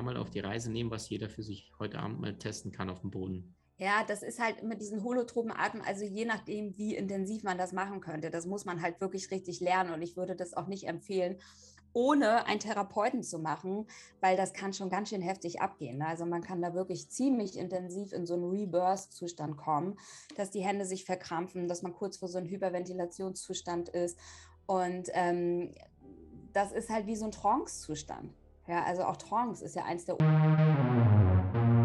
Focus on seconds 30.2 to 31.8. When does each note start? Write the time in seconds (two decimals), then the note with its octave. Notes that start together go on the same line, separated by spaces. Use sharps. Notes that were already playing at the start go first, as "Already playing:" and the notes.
Already playing: D#3
30.58 D#3
30.74 C#3
30.81 B2
30.96 A#2
31.06 G#2
31.22 F#2
31.54 A#2